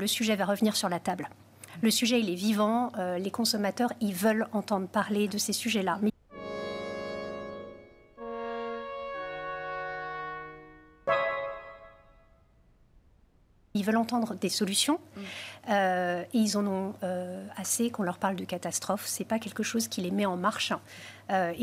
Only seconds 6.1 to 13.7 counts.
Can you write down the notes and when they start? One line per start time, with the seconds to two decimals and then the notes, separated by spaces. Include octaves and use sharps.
6.33 G#1 F#2 A#2 G#3 C#5
8.18 A#3 C#5
9.16 D#3 F#4
11.07 C#5 E5 C6 D#6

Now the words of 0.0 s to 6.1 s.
le sujet va revenir sur la table. Le sujet, il est vivant. Euh, les consommateurs, ils veulent entendre parler de ces sujets-là, mais